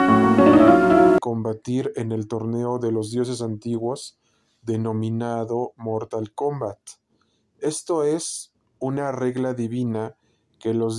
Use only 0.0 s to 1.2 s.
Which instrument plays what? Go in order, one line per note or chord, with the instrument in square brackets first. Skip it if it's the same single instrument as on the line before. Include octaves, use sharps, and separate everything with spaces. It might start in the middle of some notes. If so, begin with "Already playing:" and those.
Already playing: [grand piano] C#4 [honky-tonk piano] F#4
[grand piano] A2
A#3
[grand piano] F#3 [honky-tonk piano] C#4
[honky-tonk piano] D4
[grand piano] F#3 [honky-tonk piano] D#4
[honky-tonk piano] E4
[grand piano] F#3 [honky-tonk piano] F4
[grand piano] F#3
[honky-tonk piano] E4
[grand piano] F#3